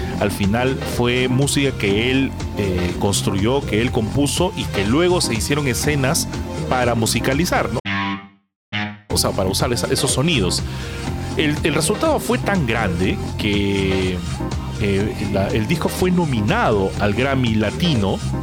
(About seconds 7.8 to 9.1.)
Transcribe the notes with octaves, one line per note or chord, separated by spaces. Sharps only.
G2
G#2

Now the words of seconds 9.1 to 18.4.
O sea, para usar esa- esos sonidos. El, el resultado fue tan grande que eh, el disco fue nominado al Grammy Latino,